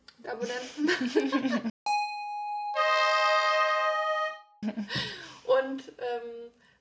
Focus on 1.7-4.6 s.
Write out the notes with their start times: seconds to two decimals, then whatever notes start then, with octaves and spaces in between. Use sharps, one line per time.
1.86 G#5
2.76 C5 D#5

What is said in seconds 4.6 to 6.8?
und ähm,